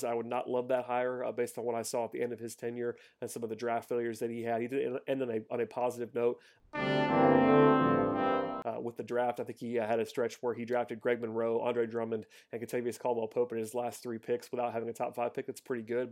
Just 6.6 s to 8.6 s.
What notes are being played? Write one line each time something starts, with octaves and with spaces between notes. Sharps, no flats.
D2 C3 G3 D4
G1 G2 E3 A#3 C4
D2 D3 A3
A1 G2 F3
G2 E3 A#3 C4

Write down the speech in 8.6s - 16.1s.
with the draft. I think he had a stretch where he drafted Greg Monroe, Andre Drummond, and Kentavious Caldwell Pope in his last three picks without having a top five pick. That's pretty good.